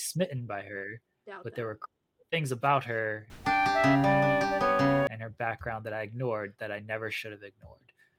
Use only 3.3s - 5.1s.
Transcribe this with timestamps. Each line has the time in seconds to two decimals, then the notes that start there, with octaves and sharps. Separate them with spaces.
3.46 D4 G5
3.66 G4
3.74 E5
3.84 C#3
4.03 G3 D5
4.22 D4
4.41 G4
4.51 D5
4.60 B3 C#5
4.79 C#3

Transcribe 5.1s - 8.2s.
and her background that i ignored that i never should have ignored